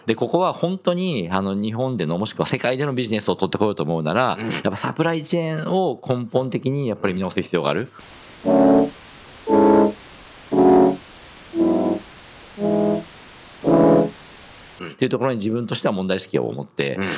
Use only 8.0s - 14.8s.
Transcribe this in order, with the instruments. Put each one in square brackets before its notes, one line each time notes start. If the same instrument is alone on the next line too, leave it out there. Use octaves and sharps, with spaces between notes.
[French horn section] F#2 D3 A3 C#4
G#2 G#3 C#4 E4 A4
C#3 F#3 A3 D4 F#4
G#2 F#3 B3 E4
G#2 E3 G#3
D2 C#3 E3 G#3